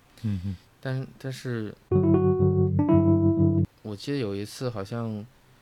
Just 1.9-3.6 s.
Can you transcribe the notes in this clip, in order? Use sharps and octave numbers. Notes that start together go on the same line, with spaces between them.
G2 D3 F#3 F#4
E4
F#4
G2 D3 F#3
D4
G2 D3 F#3 E4
G2 D3 F#3